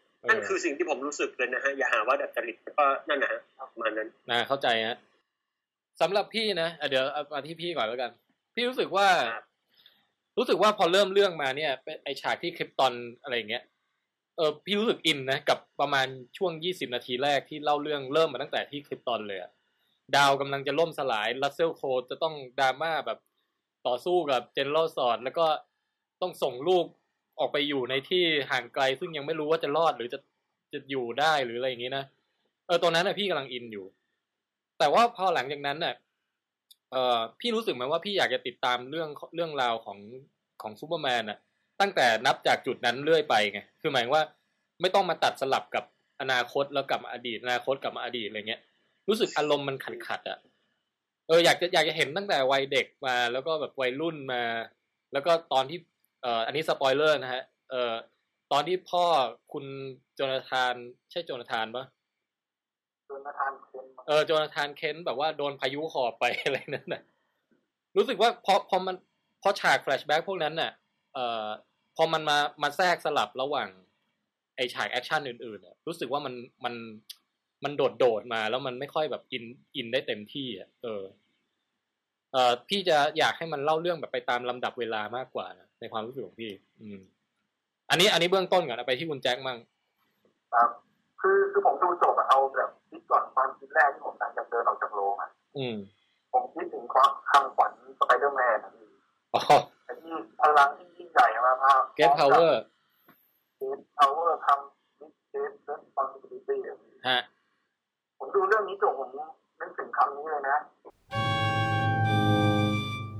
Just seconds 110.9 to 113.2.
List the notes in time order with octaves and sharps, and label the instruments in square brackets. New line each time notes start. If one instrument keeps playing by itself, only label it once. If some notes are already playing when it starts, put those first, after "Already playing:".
[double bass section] G#1 A2 C3 [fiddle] C#5 [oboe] G5
[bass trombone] G#2 [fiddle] D6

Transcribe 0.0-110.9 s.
เอนั่นอคือสิ่งที่ผมรู้สึกเลยนะฮะ อย่าหาว่าดัดจริตแล้วก็นั่นนะฮะประมาณนั้นนะเข้าใจฮะสำหรับพี่นะอะเดี๋ยวเอามาที่พี่ก่อนแล้วกันพี่รู้สึกว่าครู้สึกว่าพอเริ่มเรื่องมาเนี่ยเป็นไอฉากที่คริปตอนอะไรเงี้ยเออพี่รู้สึกอินนะกับประมาณช่วงยี่สิบนาทีแรกที่เล่าเรื่องเริ่มมาตั้งแต่ที่คริปตอนเลยอะดาวกำลังจะล่มสลายลัสเซลโคจะต้องดราม่าแบบต่อสู้กับเจนเรสอดแล้วก็ต้องส่งลูกออกไปอยู่ในที่ห่างไกล ซึ่งยังไม่รู้ว่าจะรอดหรือจะจะอยู่ได้หรืออะไรอย่างงี้นะเออตอนนั้นนะพี่กำลังอินอยู่แต่ว่าพอหลังจากนั้นน่ะเออพี่รู้สึกไหมว่าพี่อยากจะติดตามเรื่องเรื่องราวของของซูเปอร์แมนอะตั้งแต่นับจากจุดนั้นเรื่อยไปไงคือหมายว่าไม่ต้องมาตัดสลับกับอนาคตแล้วกลับมาอดีตอนาคตกลับมาอดีตอะไรเงี้ยรู้สึกอารมณ์มันขัดขัดอะเอออยากจะอยากจะเห็นตั้งแต่วัยเด็กมา แล้วก็แบบวัยรุ่นมาแล้วก็ตอนที่เอ่ออันนี้สปอยเลอร์นะฮะเอ่อตอนที่พ่อคุณโจนาธานใช่โจนาธานปะโจนาธานเคนท์าเออโจนาธานเคนท์แบบว่าโดนพายุหอบไปอะไรนั่นน่ะรู้สึกว่าพอพอมัน พอฉาก flashback พวกนั้นน่ะ เอ่อพอมันมามาแทรกสลับระหว่างไอฉากแอคชั่นอื่นๆน่ะรู้สึกว่ามันมันมันโดดโดดมาแล้วมันไม่ค่อยแบบอินอินได้เต็มที่อะเออเอ่อพี่จะอยากให้มันเล่าเรื่องแบบไปตามลำดับเวลามากกว่านะในความรู้สึกของพี่อืมอันนี้อันนี้เบื้องต้นก่อนเอาไปที่คุณแจ็คมั่งครับคือคือผมดูจบอะเอาแบบคิดก่อนตอนคิดแรกที่ผมหลังจากเดินออกจากโรงอะอืมผมคิดถึงความคำขวัญสไปเดอร์แมนอะพี่อ๋อ ไอ้ที่พลังที่ยิ่งใหญ่มาพา great power great power comes great responsibility ฮะผมดูเรื่องนี้จบผมนึกถึงคำนี้เลยนะ